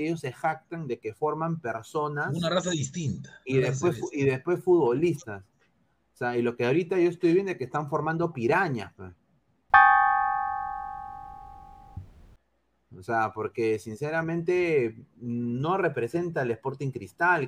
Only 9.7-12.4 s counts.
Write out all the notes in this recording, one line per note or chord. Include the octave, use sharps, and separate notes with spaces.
G5 G#5 C#6 D#6 G6 A6